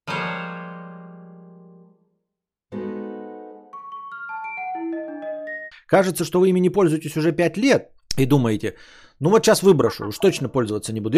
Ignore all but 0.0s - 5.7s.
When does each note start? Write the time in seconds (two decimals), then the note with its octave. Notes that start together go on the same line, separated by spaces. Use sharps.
0.07 F3 G3 G#3 A#3 C5 C#5
2.72 G#3 B3 D#4 F#4 A4 C5
3.73 C#6
3.92 C#6
4.12 F6
4.29 A5
4.44 D7
4.57 F#5
4.75 E4
4.93 D#5
5.08 D4
5.22 D#5
5.47 A#6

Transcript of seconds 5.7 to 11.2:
кажется, что вы ими не пользуетесь уже 5 лет и думаете, ну вот сейчас выброшу, уж точно пользоваться не буду.